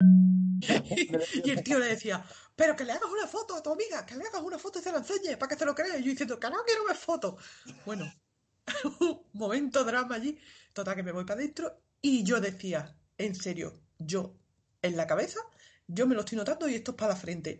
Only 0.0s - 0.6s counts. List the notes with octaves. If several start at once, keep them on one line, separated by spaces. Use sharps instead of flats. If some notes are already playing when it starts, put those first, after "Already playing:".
F#3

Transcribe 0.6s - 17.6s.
y, el tío le decía, pero que le hagas una foto a tu amiga, que le hagas una foto y se la enseñe para que se lo crea. Y yo diciendo, que no quiero ver fotos. Bueno, un momento drama allí. Total, que me voy para adentro. Y yo decía, en serio, yo, en la cabeza, yo me lo estoy notando y esto es para la frente.